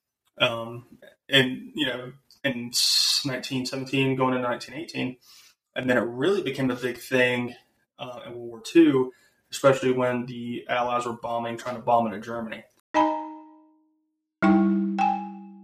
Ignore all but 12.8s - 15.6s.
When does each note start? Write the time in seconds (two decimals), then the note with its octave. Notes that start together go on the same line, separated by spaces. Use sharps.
12.94 D#4 D#5 G#5 A#5 B5
14.43 G3 D#4 E4 G5 C#6
14.99 G5 G#5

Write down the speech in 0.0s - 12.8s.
um, and you know in 1917 going into 1918, and then it really became a big thing uh, in World War II, especially when the Allies were bombing trying to bomb into Germany.